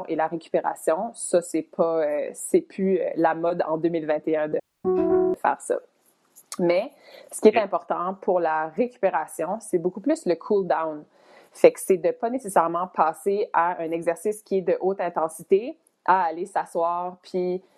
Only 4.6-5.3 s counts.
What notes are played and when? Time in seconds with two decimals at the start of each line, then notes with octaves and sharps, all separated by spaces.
4.84 F#3 F#4
4.98 E4
5.10 F#4